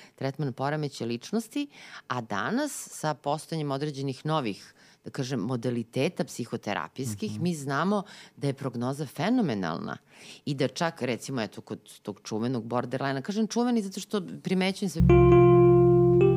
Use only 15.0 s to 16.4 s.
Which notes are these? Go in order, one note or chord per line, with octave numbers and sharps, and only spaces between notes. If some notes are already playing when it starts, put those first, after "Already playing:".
Already playing: C2 C3 F3
F4
F4
G4